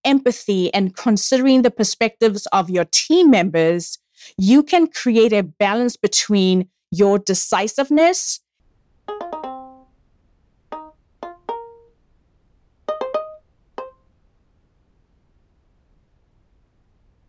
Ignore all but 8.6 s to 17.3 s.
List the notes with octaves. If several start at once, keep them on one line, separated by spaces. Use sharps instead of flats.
G#4
F4
D#4
C4
D#4
F4
A#4
D#5
C5
D#5
C5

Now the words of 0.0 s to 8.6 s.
empathy and considering the perspectives of your team members, you can create a balance between your decisiveness